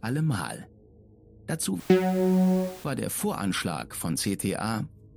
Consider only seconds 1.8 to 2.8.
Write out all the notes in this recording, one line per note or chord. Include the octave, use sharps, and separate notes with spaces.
F#3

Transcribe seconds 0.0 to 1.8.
allemal. Dazu